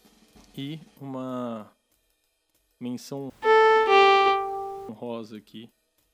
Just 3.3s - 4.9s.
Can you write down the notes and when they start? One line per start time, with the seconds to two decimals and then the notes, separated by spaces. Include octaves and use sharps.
3.44 A4
3.89 G4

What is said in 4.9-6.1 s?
honrosa aqui